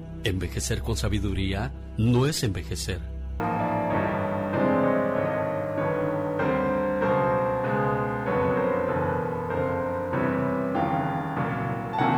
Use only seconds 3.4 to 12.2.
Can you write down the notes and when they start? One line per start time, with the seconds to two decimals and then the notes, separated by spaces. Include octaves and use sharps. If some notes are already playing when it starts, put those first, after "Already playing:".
Already playing: A1 G#2 F3 A#3 A#5
3.59 D5 E5
3.90 G1 G2 E3 G3 C#5 D#5
4.53 F2 C3 E3 G#3 C5 D5
4.79 D5
4.83 C#5 D#5
5.15 G#1 G2 D3 C#5 D#5
5.25 C#5 D#5
5.77 G1 G2 D#3 B4 C#5
6.39 D2 D3 G3 C4 A#4 C5
7.01 C#2 B2 F#3 A#4 C5
7.64 C#2 B2 G#3
8.26 F#1 F2 D3 F#3 B3 B4 C#5
8.57 A#4 C5
8.88 F#1 E2 B2 A4 B4
9.50 F#1 F2 D3 A#4 C5
10.12 E2 C3 E3 G3 B4 C#5
10.74 F1 D#2 C#3 E3 F5 G5
11.37 C2 A#2 F#3
11.93 A5
11.98 C3 D#3 F#3 A#3 F#5 G#5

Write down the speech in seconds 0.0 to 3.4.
Envejecer con sabiduría no es envejecer.